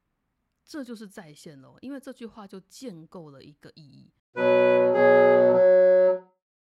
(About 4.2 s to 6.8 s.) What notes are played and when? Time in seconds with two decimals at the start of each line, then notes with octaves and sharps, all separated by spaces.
4.36 B2 F#3 B4
4.94 B2 F#3 G#4
5.52 F#3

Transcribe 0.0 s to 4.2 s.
这就是在线喽，因为这句话就建构了一个意义。